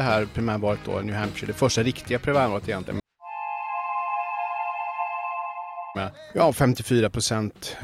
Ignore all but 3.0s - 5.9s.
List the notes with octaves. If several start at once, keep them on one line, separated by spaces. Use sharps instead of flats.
F5 G#5 A5 C6